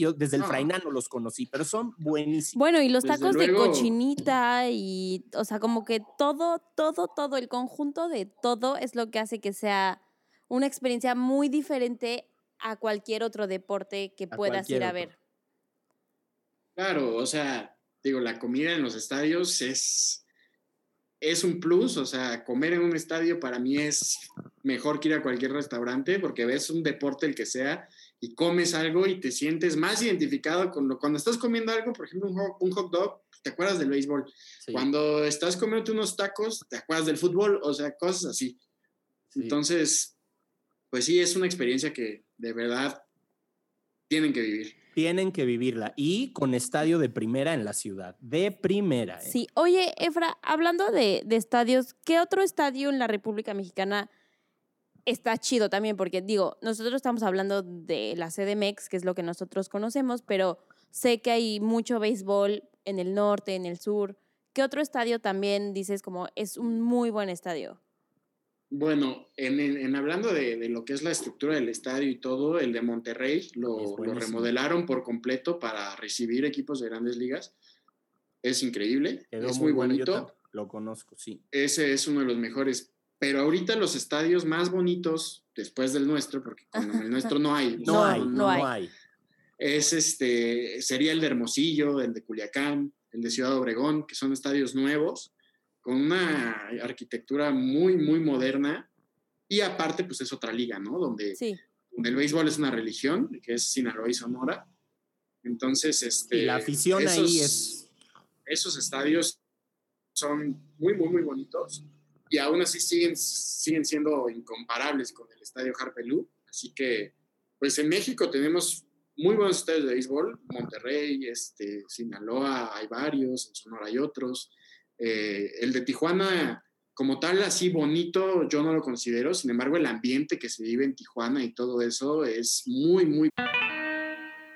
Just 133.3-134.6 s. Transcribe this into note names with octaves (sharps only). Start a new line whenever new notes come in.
B3
D5
B4
A4
D#4